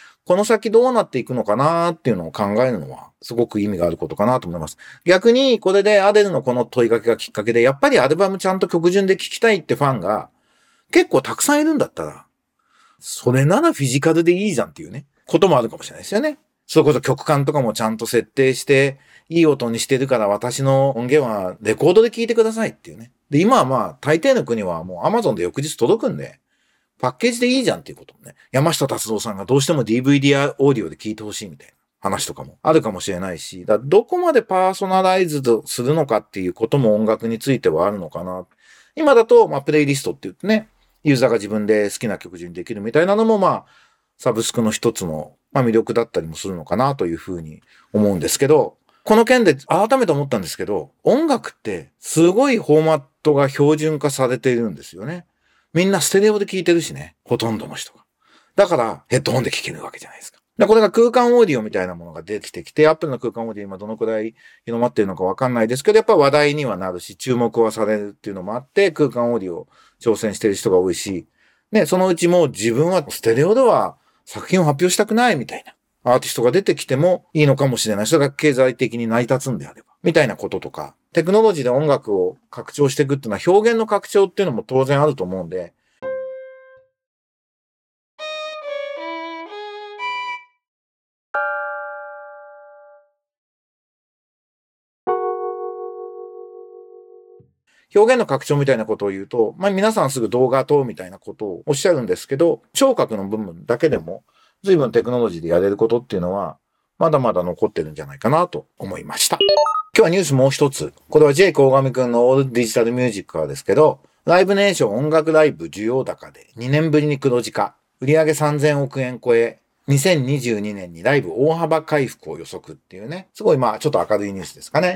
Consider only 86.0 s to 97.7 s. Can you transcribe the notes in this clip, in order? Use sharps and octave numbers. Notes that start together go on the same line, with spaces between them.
C5
D#5
C#5 D5
E4
G#4
B5 D7
D5 G#5 D6 F6 G6
F#4 G#4 A#4 F#5 C#6